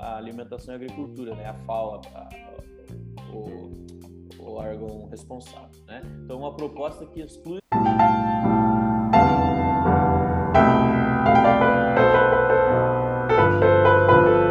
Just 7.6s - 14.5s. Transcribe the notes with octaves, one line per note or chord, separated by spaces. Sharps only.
B1 A2 G3 A5
G5
F5 A5
B1 A2 G3
F1 E2 D3 G3 F5 A5
F1 E2 D3 G3
C2 B2 A3 E5 G5
C2 B2 A3 F5
G5
D5 F5
B4
B1 B2 B3 A4 C5
B4
B4
A4 C5
B1 B2 B3
A4
G1 G2 F3 B4
A4 C5
B4
G1 G2 F3 B4
A4